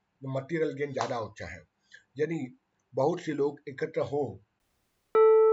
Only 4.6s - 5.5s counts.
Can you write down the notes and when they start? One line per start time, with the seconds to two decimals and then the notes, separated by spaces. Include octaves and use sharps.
5.15 A4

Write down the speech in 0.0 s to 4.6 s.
मटीरियल गेन ज़्यादा होता है। यानी बहुत से लोग एकत्र हो,